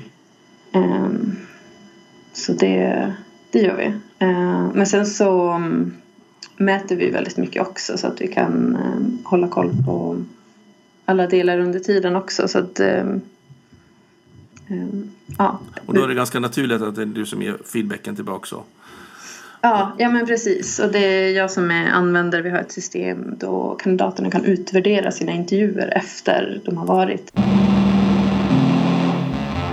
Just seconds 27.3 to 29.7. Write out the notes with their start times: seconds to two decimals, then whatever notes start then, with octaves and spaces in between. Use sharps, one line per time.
27.37 D#1 C#2 G3 A3
28.50 C#3 F3 A3 C4
29.32 C#2
29.55 F2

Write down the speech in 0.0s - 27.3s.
Mm. Så det, det gör vi. Men sen så mm, mäter vi väldigt mycket också så att vi kan hålla koll på alla delar under tiden också. Så att, um, um, ja. Och då är det ganska naturligt att det är du som ger feedbacken tillbaka så? Ja, ja men precis. Och det är jag som är användare. Vi har ett system då kandidaterna kan utvärdera sina intervjuer efter de har varit.